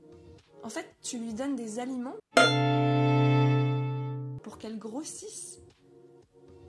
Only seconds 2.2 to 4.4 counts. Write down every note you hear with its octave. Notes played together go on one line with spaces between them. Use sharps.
C3 D4 A4 F5